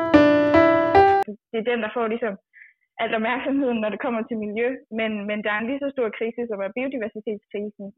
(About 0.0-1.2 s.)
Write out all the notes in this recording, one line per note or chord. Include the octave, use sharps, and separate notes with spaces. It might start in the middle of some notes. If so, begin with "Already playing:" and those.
Already playing: E4
D4
E4
G4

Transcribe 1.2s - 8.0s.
det, det er den, der får ligesom alt opmærksomheden, når det kommer til miljø. Men, men der er en lige så stor krise, som er biodiversitetskrisen.